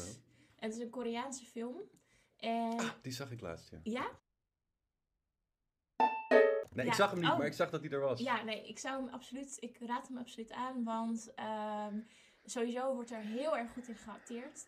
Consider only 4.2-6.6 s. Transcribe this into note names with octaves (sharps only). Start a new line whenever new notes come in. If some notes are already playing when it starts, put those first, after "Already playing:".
A5
G#4 A4 C#5 D#5